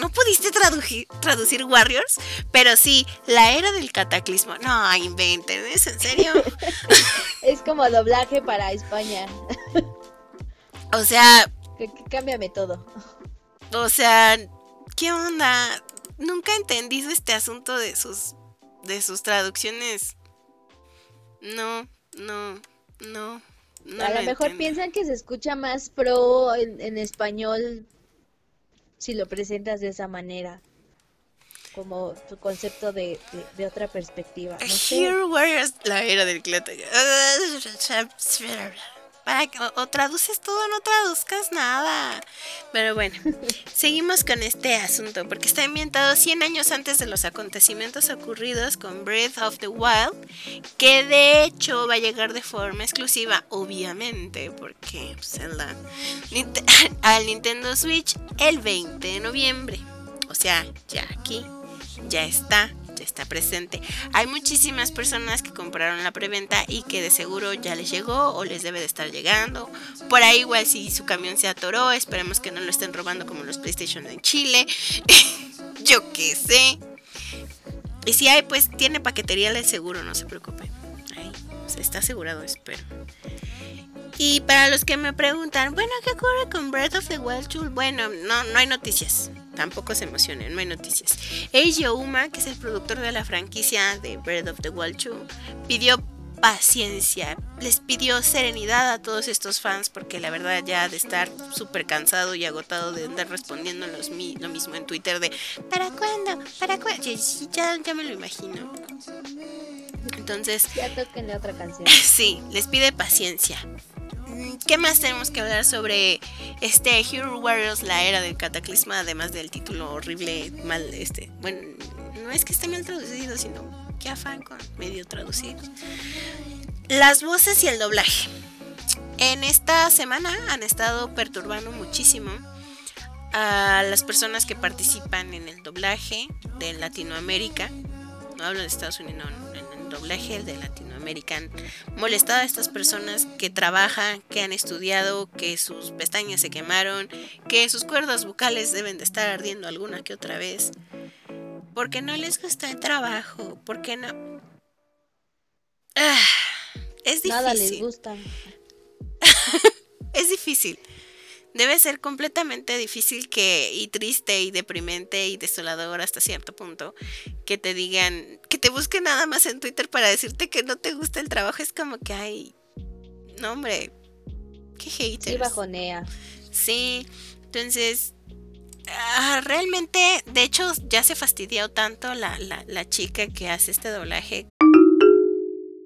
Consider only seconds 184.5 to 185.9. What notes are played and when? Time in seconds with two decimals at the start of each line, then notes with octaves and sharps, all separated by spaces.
184.61 D#4
184.74 E4 F#4
185.01 F#4 G#4